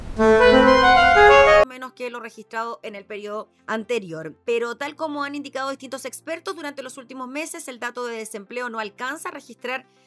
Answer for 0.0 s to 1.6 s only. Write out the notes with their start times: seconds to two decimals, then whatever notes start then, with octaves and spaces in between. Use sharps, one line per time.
0.19 A3
0.40 B4
0.52 C4
0.67 C6
0.83 F#5
0.96 F5
1.16 G#4
1.29 C#5
1.47 D#5